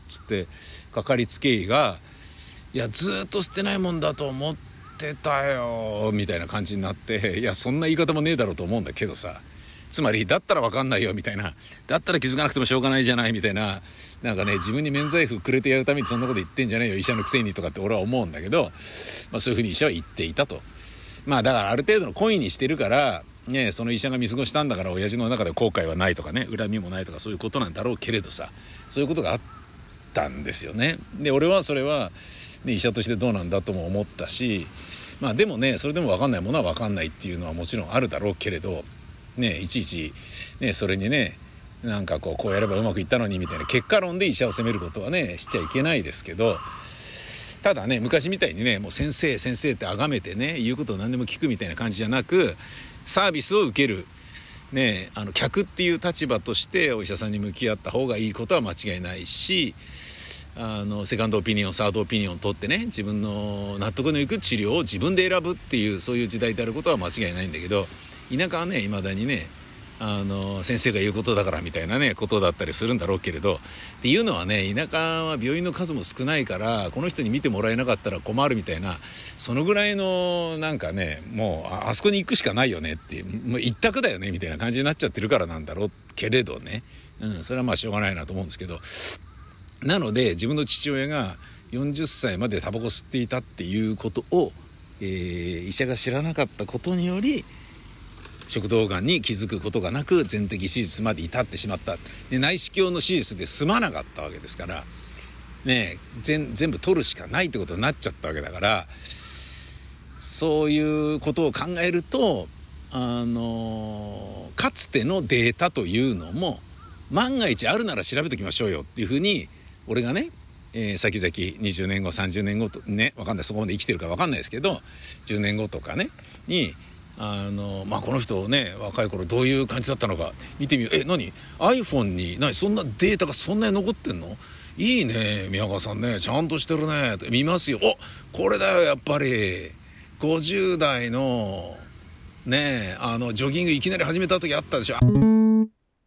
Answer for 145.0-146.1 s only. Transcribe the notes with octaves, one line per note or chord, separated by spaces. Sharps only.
B2
G#3
C#3
A3